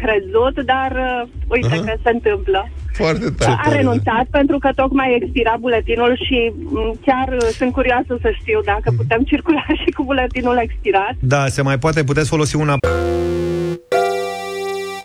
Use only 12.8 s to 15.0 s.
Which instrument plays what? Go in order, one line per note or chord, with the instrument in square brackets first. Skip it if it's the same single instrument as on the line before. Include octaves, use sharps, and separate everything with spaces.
[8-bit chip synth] E2 [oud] F3 F4 C5 [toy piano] B4 E6
[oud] F#2 G#4 [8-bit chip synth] G4 [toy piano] B4 F5